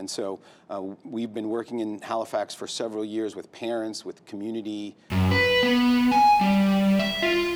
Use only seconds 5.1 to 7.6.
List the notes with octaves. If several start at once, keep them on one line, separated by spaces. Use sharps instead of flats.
F#2
B4
B3
G#5
G3
E5
F4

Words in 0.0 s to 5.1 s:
And so uh, we've been working in Halifax for several years with parents, with community